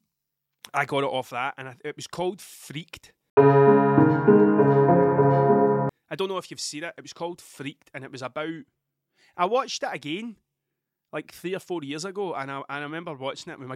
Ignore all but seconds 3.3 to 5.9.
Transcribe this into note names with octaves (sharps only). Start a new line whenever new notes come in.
C#3
G#3
D#3
G#3
C#3
F3
C#3
G#3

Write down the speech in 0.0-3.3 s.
I got it off that, and it was called Freaked.